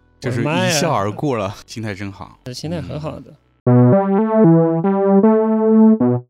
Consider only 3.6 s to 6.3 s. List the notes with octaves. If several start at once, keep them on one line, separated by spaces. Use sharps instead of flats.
B2
G3
A3
E3
G3
A3
B2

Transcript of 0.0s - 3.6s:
就是一笑而过了，心态真好。心态很好的，